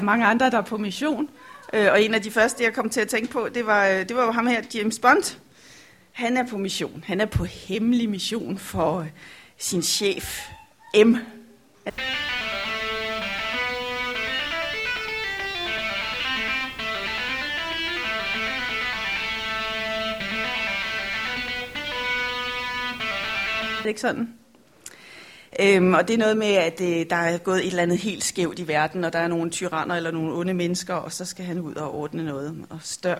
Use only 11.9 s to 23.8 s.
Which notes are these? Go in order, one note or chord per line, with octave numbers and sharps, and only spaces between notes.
C4
D4
B3
A3
G3
A3
G3
A3
B3
A3
C4
D4
E4
D4
A4
B4
A4
A4
G4
G4
F4
A3
A3
G3
A3
B3
D4
C4
A3
C4
A3
G3
A3
B3
C4
D4
E4
E4
F4
B3
A3
G3
A3
C4
B3
A3
B3
A3
G3
A3
G3
A3
B3
A3
G3
A3
G3
A3
B3
B3
B3
D4
B3
A3
G3
A3
G3
A3
A3